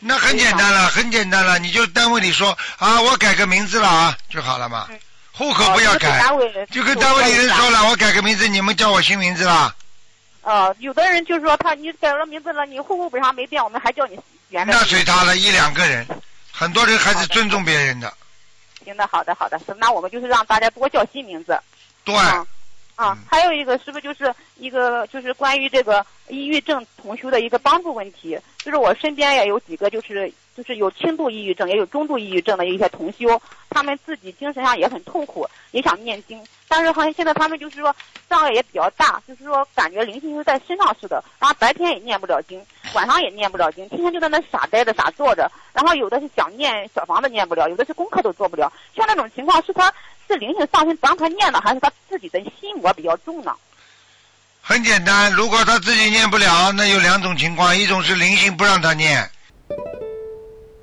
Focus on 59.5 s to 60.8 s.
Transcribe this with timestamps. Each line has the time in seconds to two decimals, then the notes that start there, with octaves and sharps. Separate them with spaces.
59.70 D5
59.78 B4
59.86 E5
59.93 B4
60.01 A4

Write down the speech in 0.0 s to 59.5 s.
那很简单了，很简单了，你就单位里说啊，我改个名字了啊，就好了嘛。户口不要改，就跟单位里人说了，我改个名字，你们叫我新名字了。啊，有的人就是说他你改了名字了，你户口本上没变，我们还叫你原来。那随他了，一两个人，很多人还是尊重别人的。行的，好的，好的，那我们就是让大家多叫新名字。对。啊，还有一个是不是就是一个就是关于这个抑郁症同修的一个帮助问题？就是我身边也有几个就是就是有轻度抑郁症也有中度抑郁症的一些同修，他们自己精神上也很痛苦，也想念经，但是好像现在他们就是说障碍也比较大，就是说感觉灵性就在身上似的，然后白天也念不了经，晚上也念不了经，天天就在那傻呆着傻坐着，然后有的是想念小房子念不了，有的是功课都做不了，像那种情况是他。是灵性上身不让他念的，还是他自己的心魔比较重呢？很简单，如果他自己念不了，那有两种情况：一种是灵性不让他念，